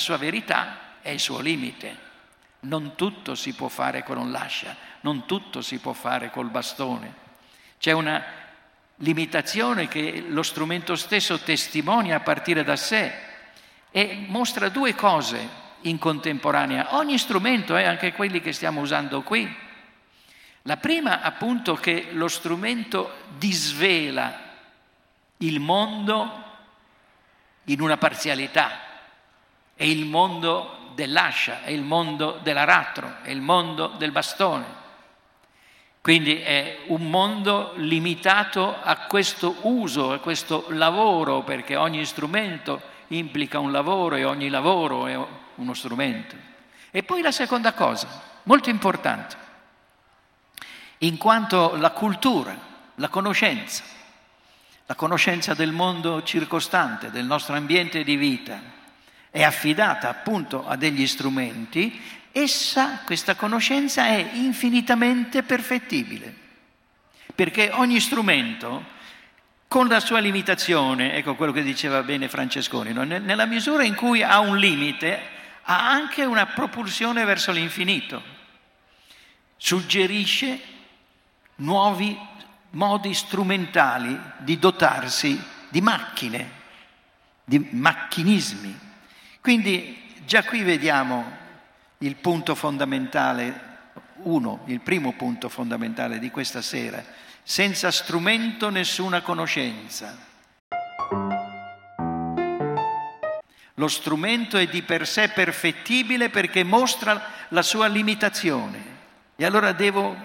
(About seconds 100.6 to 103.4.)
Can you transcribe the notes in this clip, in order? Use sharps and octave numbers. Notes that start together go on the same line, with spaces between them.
F5
C#6
G2
F5
E2
F4
D3
A5
D#5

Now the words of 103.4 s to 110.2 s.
Lo strumento è di per sé perfettibile perché mostra la sua limitazione. E allora devo